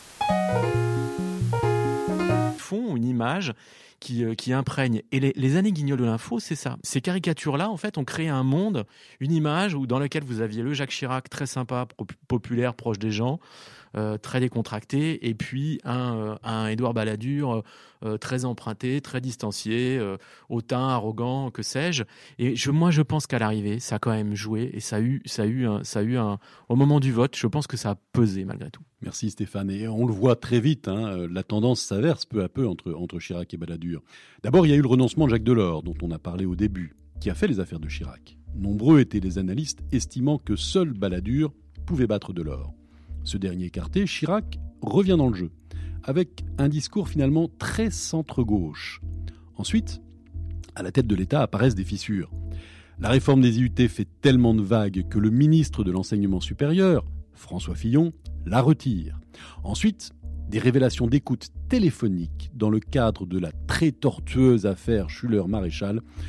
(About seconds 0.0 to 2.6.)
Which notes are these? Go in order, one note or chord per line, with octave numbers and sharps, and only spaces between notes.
G#5
F#3 D#5 F#5
B4
A#2 A#4
F4 G#4
A#2
C#4
F#3
A#2
A#4
A#2 F4 G#4
C#4
F#3 D#4
F4
A#2 D#4 F#4